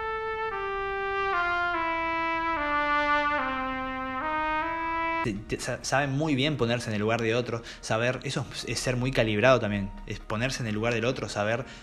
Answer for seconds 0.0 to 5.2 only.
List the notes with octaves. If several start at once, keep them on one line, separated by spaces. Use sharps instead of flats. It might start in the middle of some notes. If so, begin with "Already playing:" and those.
Already playing: A4
G4
F4
E4
D4
C4
D#4
E4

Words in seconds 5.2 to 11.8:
saben muy bien ponerse en el lugar de otro, saber, eso es ser muy calibrado también, es ponerse en el lugar del otro, saber